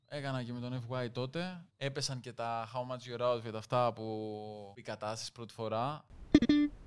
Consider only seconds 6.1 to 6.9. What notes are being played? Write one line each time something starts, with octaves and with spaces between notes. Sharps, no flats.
D4
A#3
D4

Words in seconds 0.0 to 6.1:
Έκανα και με τον FY τότε. Έπεσαν και τα How much your outfit αυτά που η κατάσταση πρώτη φορά.